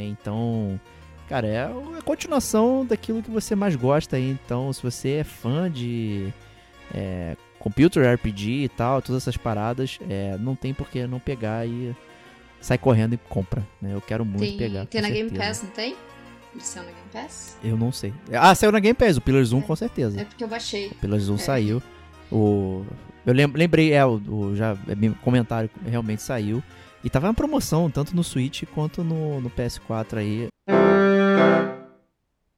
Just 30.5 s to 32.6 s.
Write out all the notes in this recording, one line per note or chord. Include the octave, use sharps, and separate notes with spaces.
F2 C3 E3 G3
C3 E3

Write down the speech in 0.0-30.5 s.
Então, cara, é a continuação daquilo que você mais gosta aí. Então, se você é fã de é, computer RPG e tal, todas essas paradas, é, não tem por que não pegar e sai correndo e compra, né? Eu quero muito Tem, pegar. tem na Game certeza. Pass, não tem? Saiu na Game Pass? Eu não sei. Ah, saiu na Game Pass, o Pillars 1 É. com certeza. É porque eu baixei. O Pillars 1 É. saiu. O eu lem- lembrei, é, o, o já é, meu comentário realmente saiu. E tava em promoção, tanto no Switch quanto no, no PS4 aí.